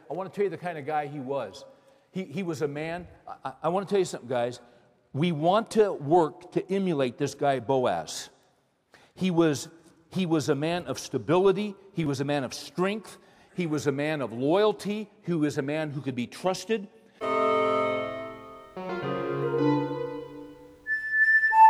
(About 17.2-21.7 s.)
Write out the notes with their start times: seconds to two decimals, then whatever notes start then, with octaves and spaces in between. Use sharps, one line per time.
17.21 A2 C3 A3 E4 A4 D#5
18.76 F#3
18.89 F4 A#4
19.03 C#3 F4 G#4 C5
19.43 F4 A#4
19.58 D4 B4
20.87 A6
21.20 A6
21.52 A5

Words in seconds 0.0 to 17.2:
I want to tell you the kind of guy he was. He, he was a man. I, I want to tell you something, guys. We want to work to emulate this guy, Boaz. He was, he was a man of stability, he was a man of strength, he was a man of loyalty, he was a man who could be trusted.